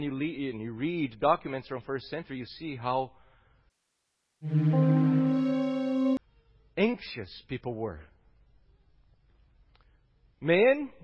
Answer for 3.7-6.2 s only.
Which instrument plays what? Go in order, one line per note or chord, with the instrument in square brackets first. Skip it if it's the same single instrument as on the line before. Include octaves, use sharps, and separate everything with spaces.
[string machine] D3 D#3
[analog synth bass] C4
[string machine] C#5